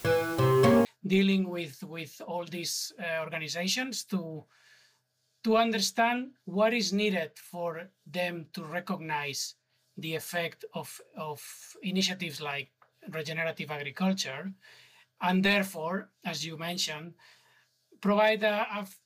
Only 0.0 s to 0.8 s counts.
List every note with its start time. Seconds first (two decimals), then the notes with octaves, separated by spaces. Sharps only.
0.05 E3
0.38 C3
0.63 A#3 C#4